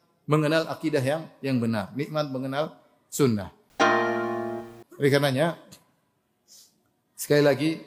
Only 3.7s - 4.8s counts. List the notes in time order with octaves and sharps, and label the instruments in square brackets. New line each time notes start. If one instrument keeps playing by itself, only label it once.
[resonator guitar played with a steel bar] A#2 A3 F4 A#4 D#5 G5